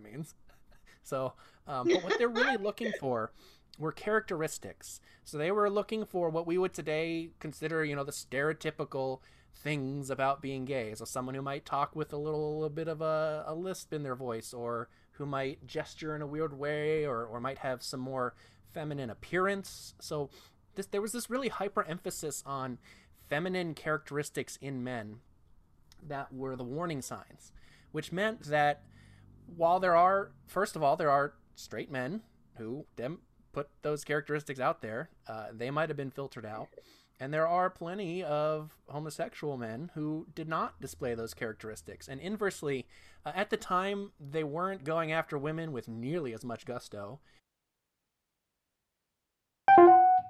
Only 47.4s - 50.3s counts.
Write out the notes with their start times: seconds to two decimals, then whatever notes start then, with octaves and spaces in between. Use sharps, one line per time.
49.68 G5
49.78 F4
49.87 F#5